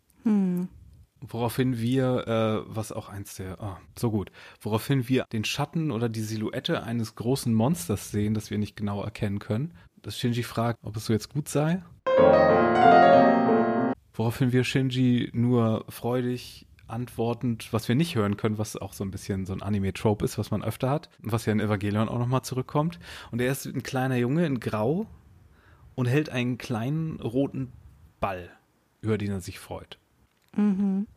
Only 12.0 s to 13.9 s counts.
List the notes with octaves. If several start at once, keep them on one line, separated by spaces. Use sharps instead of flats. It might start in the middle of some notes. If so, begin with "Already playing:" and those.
C5
F2 D#3 A3 C#5
D#5
A#2 A3
F#5
C3 F3 A3 F5
D#5
C#5
C3 F#3 A#3 D#5
A#2 A3
C3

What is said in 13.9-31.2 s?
Woraufhin wir Shinji nur freudig antwortend, was wir nicht hören können, was auch so ein bisschen so ein Anime-Trope ist, was man öfter hat, was ja in Evangelion auch nochmal zurückkommt. Und er ist ein kleiner Junge in Grau und hält einen kleinen roten Ball, über den er sich freut. Mhm.